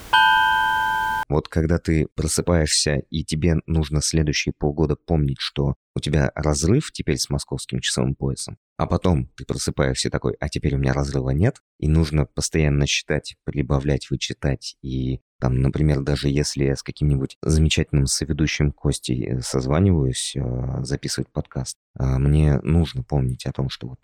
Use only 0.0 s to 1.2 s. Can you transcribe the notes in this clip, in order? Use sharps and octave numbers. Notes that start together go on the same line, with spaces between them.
A5 B5 F#6 G6 G7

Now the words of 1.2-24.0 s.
Вот когда ты просыпаешься, и тебе нужно следующие полгода помнить, что у тебя разрыв теперь с московским часовым поясом, а потом ты просыпаешься такой, а теперь у меня разрыва нет, и нужно постоянно считать, прибавлять, вычитать, и там, например, даже если я с каким-нибудь замечательным соведущим Костей э, созваниваюсь, э, записывать подкаст, э, мне нужно помнить о том, что вот